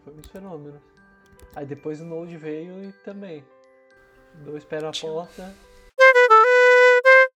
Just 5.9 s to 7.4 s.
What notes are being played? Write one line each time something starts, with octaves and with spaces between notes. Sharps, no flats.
C5
B4
A4
B4
C5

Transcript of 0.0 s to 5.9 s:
Foi um dos fenômenos. Aí depois o Node veio e também. Dois pés na Tinha- porta.